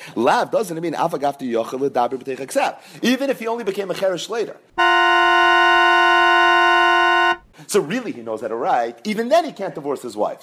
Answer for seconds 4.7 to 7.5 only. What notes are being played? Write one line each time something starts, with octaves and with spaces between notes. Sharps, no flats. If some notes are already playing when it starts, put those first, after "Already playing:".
F4 F#5 A#5